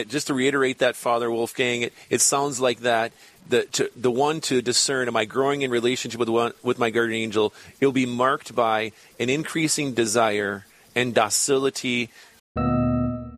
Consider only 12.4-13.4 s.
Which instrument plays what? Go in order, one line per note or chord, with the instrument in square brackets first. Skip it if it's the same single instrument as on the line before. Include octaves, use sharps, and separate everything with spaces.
[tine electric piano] D2 A#2 A#3 B3 D#5 E6